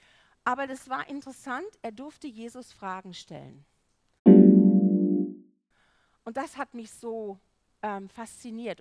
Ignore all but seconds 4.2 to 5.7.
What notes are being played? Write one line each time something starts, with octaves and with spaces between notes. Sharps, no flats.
F#3 G3 A3 B3 D4 F4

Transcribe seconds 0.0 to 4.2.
Aber das war interessant, er durfte Jesus Fragen stellen.